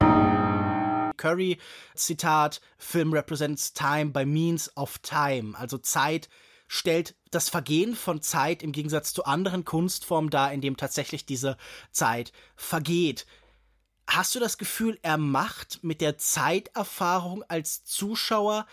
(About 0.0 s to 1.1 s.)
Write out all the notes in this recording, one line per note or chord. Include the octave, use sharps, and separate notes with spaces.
A#1 G2 G#3 A3 D#4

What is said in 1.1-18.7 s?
Curry Zitat, Film represents time by means of time, also Zeit stellt das Vergehen von Zeit im Gegensatz zu anderen Kunstformen dar, in dem tatsächlich diese Zeit vergeht. Hast du das Gefühl, er macht mit der Zeiterfahrung als Zuschauer